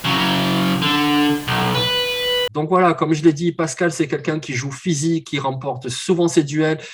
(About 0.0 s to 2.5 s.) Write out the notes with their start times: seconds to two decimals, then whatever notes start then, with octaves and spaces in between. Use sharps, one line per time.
0.05 C#3 F#3
0.82 D3
1.48 B1
1.75 B4